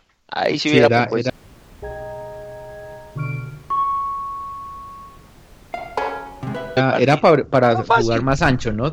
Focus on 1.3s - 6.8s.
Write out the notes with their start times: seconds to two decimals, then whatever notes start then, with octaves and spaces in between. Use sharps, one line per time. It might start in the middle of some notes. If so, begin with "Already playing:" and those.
1.82 B1 G#4 D#5 G5 A#5 G#6
3.15 B2 D3 C#6 F6 D7
3.70 C#6
5.74 F5
5.97 F#3 C#4
6.43 C3 G#3
6.54 B4 E5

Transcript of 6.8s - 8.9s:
era, para, jugar más ancho, ¿no?